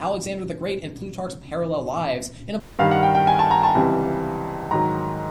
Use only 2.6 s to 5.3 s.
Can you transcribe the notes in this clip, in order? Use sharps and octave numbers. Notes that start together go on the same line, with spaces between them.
G2 D#3 G3 F5
F#5
G5
G5
G#5
A5
A#5
A5
C#2 C3 E3 G3
G#2 D#3 F#3 A#5